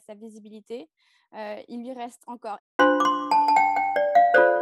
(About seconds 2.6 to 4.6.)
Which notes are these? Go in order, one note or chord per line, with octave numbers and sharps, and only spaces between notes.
D4 F4 C5 C6
D6
C6
A5
A5
G5
G5
D5
F5
F4 A4 C5 D5